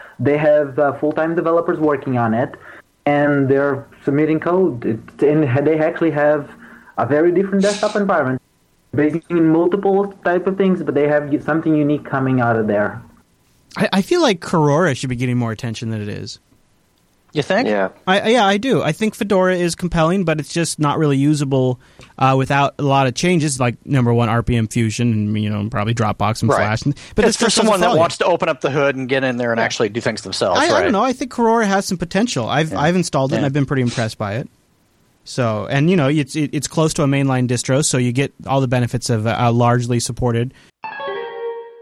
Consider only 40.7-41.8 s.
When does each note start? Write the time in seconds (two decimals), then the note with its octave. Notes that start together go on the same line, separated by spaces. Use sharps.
40.84 A5
40.92 G#5
41.00 C#5
41.07 G4
41.15 A#4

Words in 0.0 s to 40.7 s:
They have uh, full time developers working on it and they're submitting code. It, and they actually have a very different desktop environment, basically multiple type of things, but they have something unique coming out of there. I, I feel like Korora should be getting more attention than it is. You think? Yeah. I, yeah, I do. I think Fedora is compelling, but it's just not really usable uh, without a lot of changes, like number one RPM Fusion and you know probably Dropbox and right. Flash. But it's for someone that wants to open up the hood and get in there and yeah. actually do things themselves. I, right? I, don't know. I think Korora has some potential. I've yeah. I've installed it yeah. and I've been pretty impressed by it. So, and you know, it's it, it's close to a mainline distro, so you get all the benefits of a, a largely supported